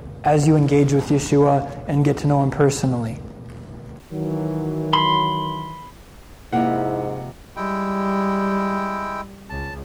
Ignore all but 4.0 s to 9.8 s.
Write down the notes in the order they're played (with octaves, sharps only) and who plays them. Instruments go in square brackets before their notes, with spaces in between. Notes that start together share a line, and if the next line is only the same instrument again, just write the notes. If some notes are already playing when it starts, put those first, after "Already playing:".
[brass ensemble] D#3 E3 F#3
[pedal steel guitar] B5 C6
[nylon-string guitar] F2 C3 A#3 [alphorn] G#2 [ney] E4 [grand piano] F#5
[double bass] G3 [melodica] G#3 E4 G5
[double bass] C#2 [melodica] A5